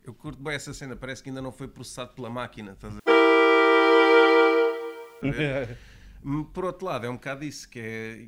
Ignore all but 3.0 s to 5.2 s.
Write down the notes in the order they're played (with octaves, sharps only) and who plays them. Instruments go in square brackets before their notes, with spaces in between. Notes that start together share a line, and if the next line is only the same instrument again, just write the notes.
[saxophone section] E4 G4 A#4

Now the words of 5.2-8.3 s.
ver? Por outro lado, é um bocado isso, que é.